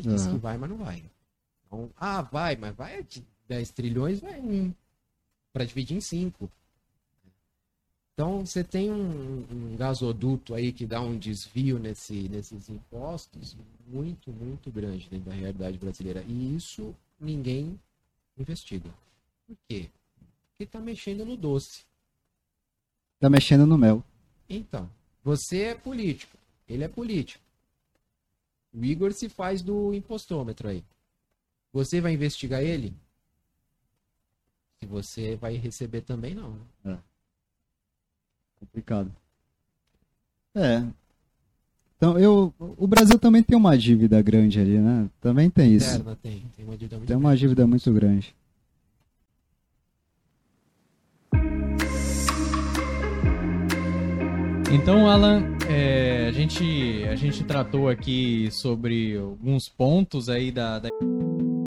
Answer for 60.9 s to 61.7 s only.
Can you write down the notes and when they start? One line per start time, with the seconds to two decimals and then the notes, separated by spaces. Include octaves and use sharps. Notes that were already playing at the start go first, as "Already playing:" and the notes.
Already playing: A4
61.01 F#3 B3
61.20 E3
61.39 B3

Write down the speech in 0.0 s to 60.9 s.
Diz que vai, mas não vai. Então, ah, vai, mas vai de 10 trilhões, vai um. Para dividir em 5. Então, você tem um, um gasoduto aí que dá um desvio nesse, nesses impostos muito, muito grande dentro da realidade brasileira. E isso ninguém investiga. Por quê? Porque está mexendo no doce. Tá mexendo no mel. Então, você é político, ele é político. O Igor se faz do impostômetro aí. Você vai investigar ele? Se você vai receber também, não. né? Complicado. É. Então, eu o Brasil também tem uma dívida grande ali, né? Também tem isso. Interna tem, tem uma dívida muito Tem uma dívida muito grande. Então, Alan, é, a, gente, a gente tratou aqui sobre alguns pontos aí da, da